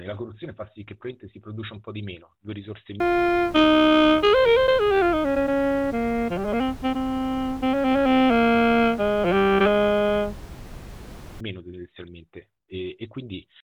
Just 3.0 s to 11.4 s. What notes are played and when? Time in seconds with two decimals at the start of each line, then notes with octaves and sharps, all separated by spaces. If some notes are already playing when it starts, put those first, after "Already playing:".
Already playing: F4
3.55 D#4
4.23 G#4
4.34 C5
4.46 A#4
4.57 C5
4.68 C5
4.80 G#4
4.91 G4
5.02 F4
5.13 D#4
5.25 C#4
5.36 C#4
5.48 C#4
5.92 A#3
6.30 F3
6.38 G3
6.45 G#3
6.53 A#3
6.60 C4
6.83 C4
6.95 C4
7.62 C4
7.74 C#4
7.85 C4
7.95 C#4
8.06 C4
8.31 A#3
8.99 G#3
9.25 F3
9.32 G3
9.60 G3
9.66 G#3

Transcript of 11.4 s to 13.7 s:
meno tendenzialmente e, e quindi